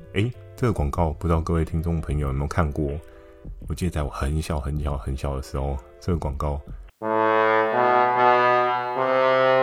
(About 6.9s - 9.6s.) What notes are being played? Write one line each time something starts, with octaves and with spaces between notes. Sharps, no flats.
A2
B2
B2
C3